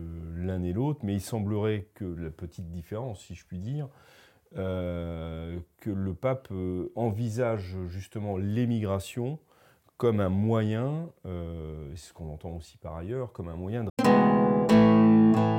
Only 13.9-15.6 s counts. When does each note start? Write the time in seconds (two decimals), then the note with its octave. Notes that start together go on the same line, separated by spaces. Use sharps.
13.99 C4
14.04 D2 C3 E3 G#3 B3
14.69 A2 E3 A3
15.34 A2 E3